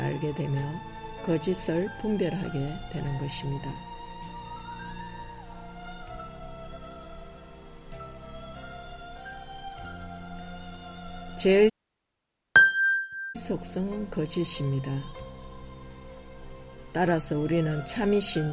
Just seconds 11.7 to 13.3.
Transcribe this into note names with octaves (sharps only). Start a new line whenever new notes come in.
G6